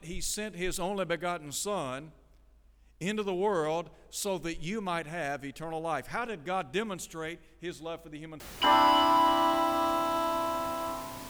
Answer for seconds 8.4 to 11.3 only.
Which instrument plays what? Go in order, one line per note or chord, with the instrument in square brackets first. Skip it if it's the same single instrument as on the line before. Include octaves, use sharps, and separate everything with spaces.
[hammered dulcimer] C4 D4 D5 [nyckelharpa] E4 [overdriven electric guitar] B5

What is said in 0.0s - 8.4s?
he sent his only begotten Son into the world so that you might have eternal life. How did God demonstrate his love for the human